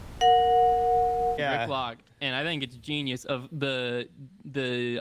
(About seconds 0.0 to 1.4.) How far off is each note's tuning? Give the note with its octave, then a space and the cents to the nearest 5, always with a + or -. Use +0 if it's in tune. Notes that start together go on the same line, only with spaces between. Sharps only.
A#4 +0 F#5 -20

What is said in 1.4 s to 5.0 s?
yeah. Grip Locked, and I think it's genius of the the